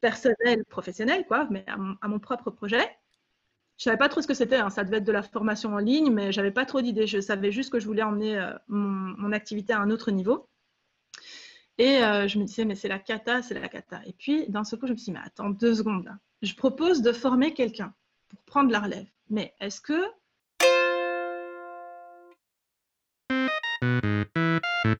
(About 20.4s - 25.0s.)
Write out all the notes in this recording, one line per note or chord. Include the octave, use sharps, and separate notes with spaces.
F4 C5
C4
D#5
A#5
B2
G#2
E3
F5
A2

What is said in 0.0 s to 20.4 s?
personnel, professionnel, quoi, mais à mon, propre projet. Je savais pas trop ce que c'était. Hein. Ça devait être de la formation en ligne, mais j'avais pas trop d'idées. Je savais juste que je voulais emmener euh, mon, mon, activité à un autre niveau. Et euh, je me disais, mais c'est la cata, c'est la cata. Et puis, d'un seul coup, je me suis dit, mais attends deux secondes je propose de former quelqu'un pour prendre la relève. Mais est-ce que